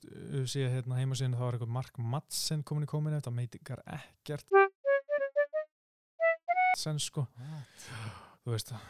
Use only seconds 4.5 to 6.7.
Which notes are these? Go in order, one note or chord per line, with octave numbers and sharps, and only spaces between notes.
G4
C#5
D5
C#5
D5
D#5
E5
F5
F#5